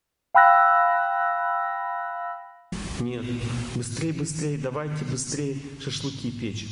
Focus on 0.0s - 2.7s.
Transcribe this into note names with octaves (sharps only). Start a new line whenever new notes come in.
F5 G5 B5 E6 F#6 A#6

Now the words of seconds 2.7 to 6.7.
Нет. Быстрее, быстрее, давайте быстрее шашлыки печь.